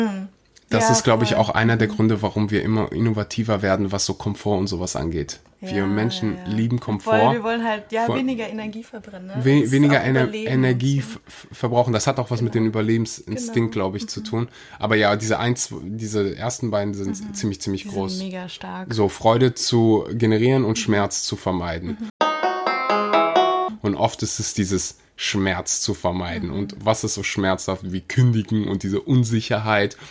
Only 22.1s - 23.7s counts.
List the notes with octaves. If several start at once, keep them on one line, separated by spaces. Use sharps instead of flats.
D#4
F#4
C4
G#3
E3
F#4